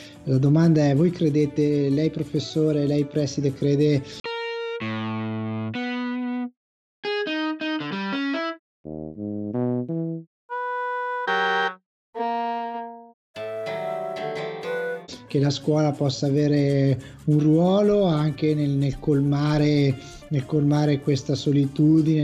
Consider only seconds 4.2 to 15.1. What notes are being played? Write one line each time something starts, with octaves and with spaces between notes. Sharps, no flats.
A#4
A2
B3
G#4
D#4
D#4
D3
G3
C#4
E4
D#2
G#2
B2
E3
B4
F#3 G4 A#4 G5
A#3
A2 E5 A5
D#3 F#3 G3
D3 D#3 A3
D#3 F3 G3
F3 B4